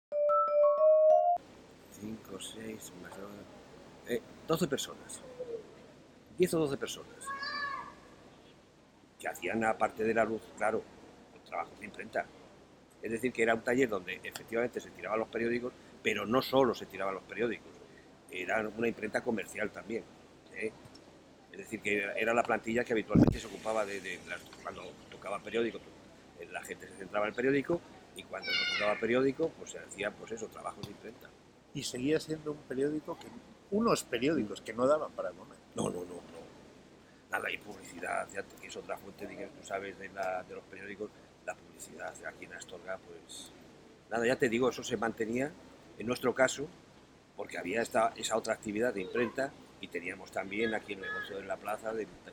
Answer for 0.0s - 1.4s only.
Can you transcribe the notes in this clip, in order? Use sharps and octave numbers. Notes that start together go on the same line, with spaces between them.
D5
E6
D5
C#6
D#5
F5